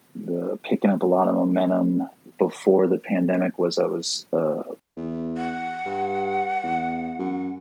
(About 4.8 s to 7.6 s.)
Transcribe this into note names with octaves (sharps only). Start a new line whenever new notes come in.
E2
F#5
G2
E2
F#2